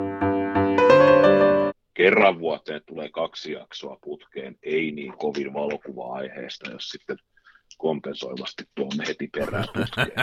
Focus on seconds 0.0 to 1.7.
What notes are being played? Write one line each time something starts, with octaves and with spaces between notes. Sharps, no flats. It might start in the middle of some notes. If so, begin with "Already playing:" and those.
Already playing: G2
G2
G2
B4
D3 C5
C#5
C5
G3 D5
D5